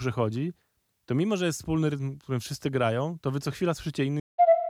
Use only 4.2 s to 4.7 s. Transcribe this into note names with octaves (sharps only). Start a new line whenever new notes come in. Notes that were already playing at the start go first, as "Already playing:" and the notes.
F5
E5